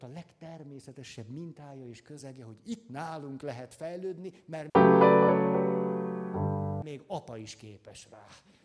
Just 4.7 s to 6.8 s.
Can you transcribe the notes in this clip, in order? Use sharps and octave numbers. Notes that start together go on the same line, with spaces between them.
C#3 F#3 A3 G4 B4
B4 D5
D5
A4 C#5
G4 B4
G2 D3 G3